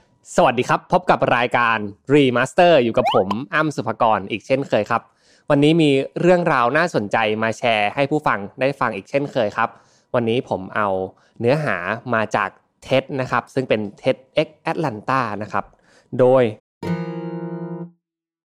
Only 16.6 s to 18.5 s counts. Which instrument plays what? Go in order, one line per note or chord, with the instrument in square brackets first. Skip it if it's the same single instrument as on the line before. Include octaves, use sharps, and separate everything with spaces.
[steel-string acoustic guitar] E3 F3 A#4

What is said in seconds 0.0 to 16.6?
สวัสดีครับ พบกับรายการ Remaster อยู่กับผมอ้ำสุภกรอีกเช่นเคยครับ วันนี้มีเรื่องราวน่าสนใจมาแชร์ให้ผู้ฟังได้ฟังอีกเช่นเคยครับวันนี้ผมเอาเนื้อหามาจากเท็ดนะครับซึ่งเป็นเท็ดเอ็กแอตแลนตานะครับโดย